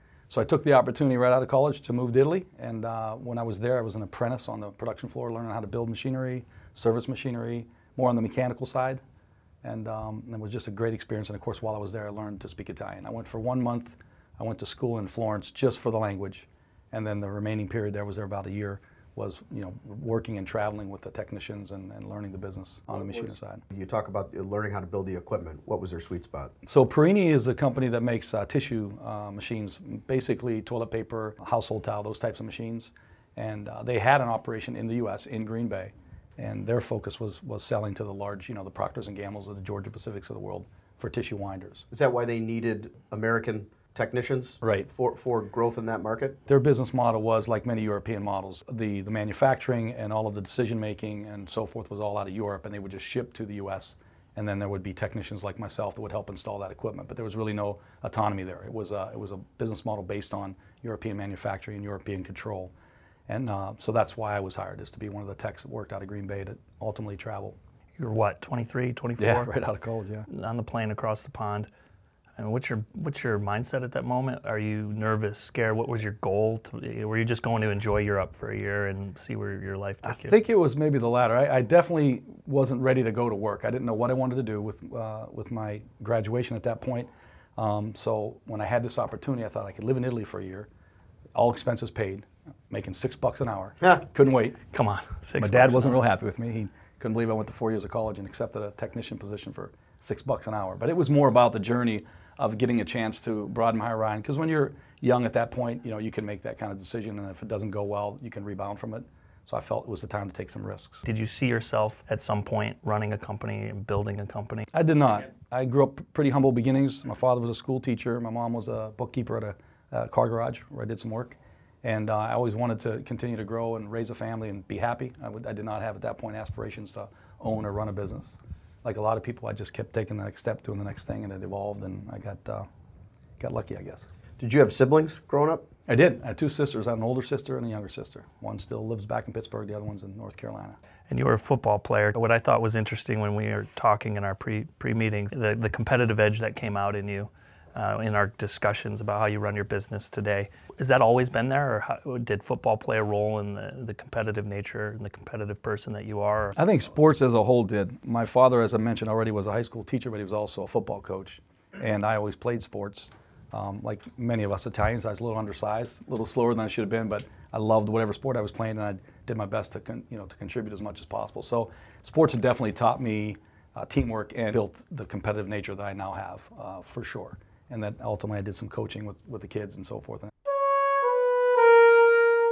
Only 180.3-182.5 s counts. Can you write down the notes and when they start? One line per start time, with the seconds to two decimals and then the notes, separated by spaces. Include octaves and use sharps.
180.48 C#5
181.03 B4
181.57 A#4